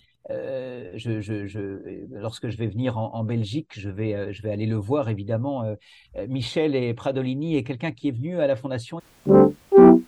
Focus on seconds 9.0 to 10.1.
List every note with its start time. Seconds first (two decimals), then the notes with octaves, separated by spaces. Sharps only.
9.25 D2 D3 G3 C4
9.74 F#3 B3 E4 G4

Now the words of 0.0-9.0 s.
Euh, je, je, je, lorsque je vais venir en, en, Belgique, je vais, euh, je vais aller le voir évidemment. Euh, Michel et Pradolini est quelqu'un qui est venu à la fondation.